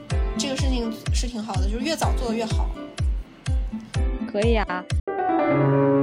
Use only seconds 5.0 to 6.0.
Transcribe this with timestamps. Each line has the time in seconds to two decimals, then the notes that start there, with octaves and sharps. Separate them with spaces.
5.07 G4
5.18 F#4
5.29 E4
5.39 D4
5.50 C#3 C#4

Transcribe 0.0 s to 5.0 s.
这个事情是挺好的，就是越早做越好。可以啊，